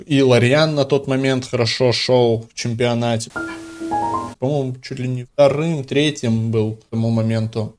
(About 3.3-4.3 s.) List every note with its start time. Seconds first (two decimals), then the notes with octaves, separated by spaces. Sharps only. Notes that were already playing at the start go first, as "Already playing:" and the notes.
3.35 E4 F6
3.80 E4
3.91 G#5
4.02 A#5
4.14 C6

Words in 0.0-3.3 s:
И Лариан на тот момент хорошо шел в чемпионате.